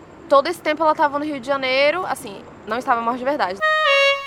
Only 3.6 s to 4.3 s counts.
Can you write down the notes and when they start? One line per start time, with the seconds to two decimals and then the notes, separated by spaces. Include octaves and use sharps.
3.62 D#5
3.87 C#5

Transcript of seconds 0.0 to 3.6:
todo esse tempo ela estava no Rio de Janeiro, assim, não estava morta de verdade,